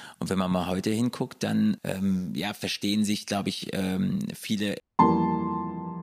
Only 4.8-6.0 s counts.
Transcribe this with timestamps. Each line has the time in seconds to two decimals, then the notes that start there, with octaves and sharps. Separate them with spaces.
4.99 F2 E3 G3 A#3 A5 C6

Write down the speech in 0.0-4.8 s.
Und wenn man mal heute hinguckt, dann ähm, ja verstehen sich, glaube ich, ähm, viele